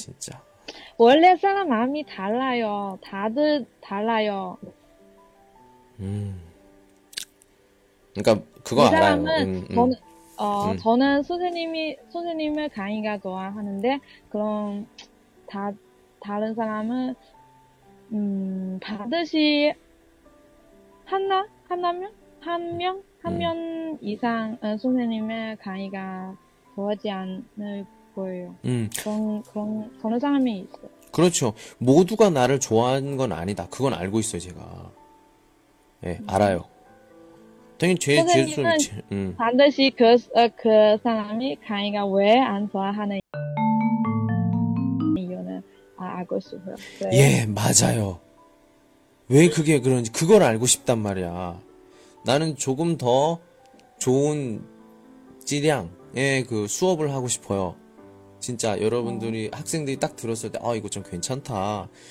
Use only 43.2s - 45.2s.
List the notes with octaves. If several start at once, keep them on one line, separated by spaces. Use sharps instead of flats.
D3
A3
A#3
A2
F3
A#3
C4
D#4